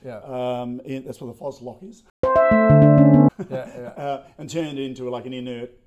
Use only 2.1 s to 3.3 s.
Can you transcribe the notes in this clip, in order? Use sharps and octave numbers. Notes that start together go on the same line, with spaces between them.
C5
E5
A3
D3
D4
C#4
B3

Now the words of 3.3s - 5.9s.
Yeah, yeah. uh, and turn it into like an inert